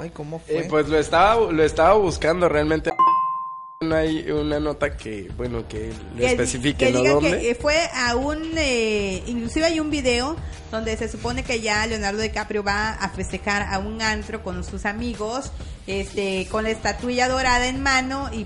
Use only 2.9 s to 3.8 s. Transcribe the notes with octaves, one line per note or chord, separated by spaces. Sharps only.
F#5
C6
A#5